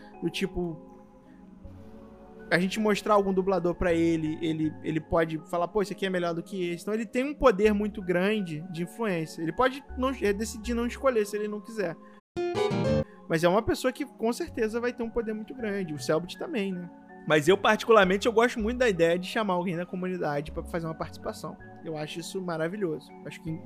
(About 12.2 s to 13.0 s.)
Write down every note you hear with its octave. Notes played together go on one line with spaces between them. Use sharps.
F4
G4 G#4 B4 C5 F#5
A#2 D#3 E3 G3 A#3
D2 G2 D3 D#3 A3 C5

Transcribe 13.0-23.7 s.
Mas é uma pessoa que com certeza vai ter um poder muito grande. O Selbit também, né? Mas eu, particularmente, eu gosto muito da ideia de chamar alguém da comunidade para fazer uma participação. Eu acho isso maravilhoso. Acho que